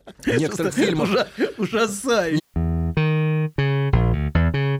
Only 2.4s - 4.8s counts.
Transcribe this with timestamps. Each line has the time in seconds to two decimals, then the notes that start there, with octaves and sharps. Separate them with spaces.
2.56 E2
2.97 D#3
3.58 C#3
3.93 A#1
4.13 D2
4.35 E2
4.54 C#3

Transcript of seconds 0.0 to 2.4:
В некоторых фильмах, ужа- в Ужасающе.